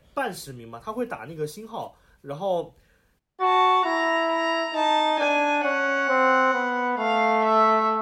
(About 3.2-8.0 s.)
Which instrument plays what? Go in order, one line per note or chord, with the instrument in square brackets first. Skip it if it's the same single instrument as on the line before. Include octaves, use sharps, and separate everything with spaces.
[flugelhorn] F#4 [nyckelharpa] A5
[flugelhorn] E4 [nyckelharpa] A#5
[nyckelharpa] A#5
[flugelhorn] D#4 [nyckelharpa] A5
[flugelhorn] D4 [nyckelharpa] G#5
[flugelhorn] C#4 [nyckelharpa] F#5
[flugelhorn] C4
B3
[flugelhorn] A3 [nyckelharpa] F5
[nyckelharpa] E5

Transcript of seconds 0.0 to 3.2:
半实名嘛，他会打那个星号，然后，